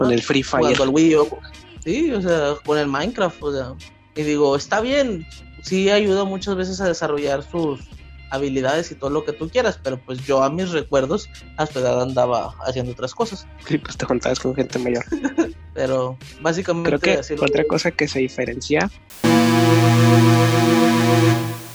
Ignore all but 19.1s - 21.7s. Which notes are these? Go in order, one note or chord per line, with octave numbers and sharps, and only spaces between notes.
A#2 E3